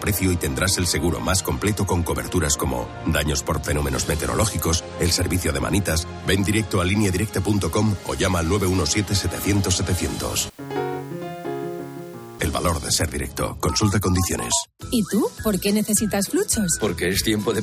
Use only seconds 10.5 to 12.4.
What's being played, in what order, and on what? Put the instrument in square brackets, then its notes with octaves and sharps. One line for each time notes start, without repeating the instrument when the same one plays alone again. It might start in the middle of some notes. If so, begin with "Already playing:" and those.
[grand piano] C#3
G#4
C#3 F#4 A#4
C#3
F3
F4
F3
C#3 F4 G#4
F3
C#3
F3
A#2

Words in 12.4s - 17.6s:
El valor de ser directo. Consulta condiciones. ¿Y tú? ¿Por qué necesitas fluchos? Porque es tiempo de